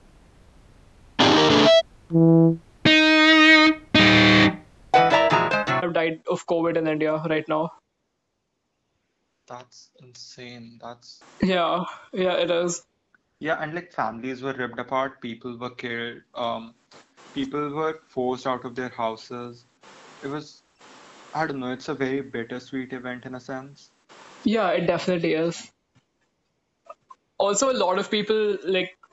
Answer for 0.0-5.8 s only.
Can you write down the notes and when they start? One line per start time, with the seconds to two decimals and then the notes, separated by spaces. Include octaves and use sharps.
1.20 C4 D4 D#4 F4 G4 G#4
1.34 D#4 G4 A#4
1.50 A3 D4 G#4 A4 B4
1.65 E5
2.13 E3
2.86 D#4
3.95 G3 D#4
4.94 G#2 E3 G#3 B4 D#5 F#5
5.10 G2 E4 A#4 D5 E5 A#5
5.30 A#2 E3 F3 G#3 F#4 A#5
5.51 G#3 C5
5.67 A2 C3 F#3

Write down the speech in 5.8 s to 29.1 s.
have died of COVID in India right now. That's insane. That's Yeah, yeah, it is. Yeah, and like families were ripped apart, people were killed, um, people were forced out of their houses. It was, I don't know, it's a very bittersweet event in a sense. Yeah, it definitely is. Also, a lot of people like